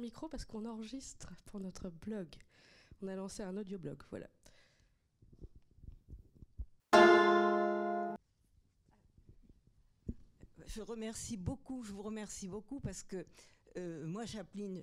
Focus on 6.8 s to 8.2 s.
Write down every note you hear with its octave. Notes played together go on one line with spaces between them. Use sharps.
G#3 F4 A4 F5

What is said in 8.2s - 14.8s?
Je remercie beaucoup, je vous remercie beaucoup parce que euh, moi, Chaplin,